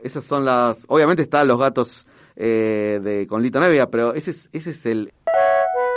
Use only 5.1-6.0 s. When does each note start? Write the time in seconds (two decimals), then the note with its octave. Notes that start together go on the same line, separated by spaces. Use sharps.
5.27 E5
5.34 C#5 F#5
5.74 B4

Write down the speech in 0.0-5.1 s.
Esas son las... Obviamente están los gatos eh, de, con Lito Nevia, pero ese es, ese es el,